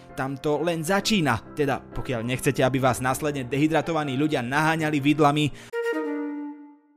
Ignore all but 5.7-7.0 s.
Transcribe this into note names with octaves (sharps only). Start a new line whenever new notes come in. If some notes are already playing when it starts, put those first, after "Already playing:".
A#4
A#4
D#4
D4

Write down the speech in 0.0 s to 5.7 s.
Tam to len začína. Teda pokiaľ nechcete, aby vás následne dehydratovaní ľudia naháňali vidlami